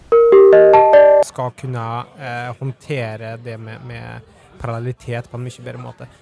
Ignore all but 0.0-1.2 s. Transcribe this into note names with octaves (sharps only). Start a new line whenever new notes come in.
A#4
G4
D#5
A5
D5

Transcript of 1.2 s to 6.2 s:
skal kunne eh, håndtere det med, med parallellitet på en mye bedre måte.